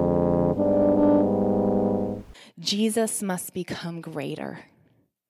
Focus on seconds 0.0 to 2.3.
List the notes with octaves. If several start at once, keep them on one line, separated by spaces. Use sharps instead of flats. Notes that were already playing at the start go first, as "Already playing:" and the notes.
Already playing: F2 D3 G#3
G#2 G3 B3 D4
D4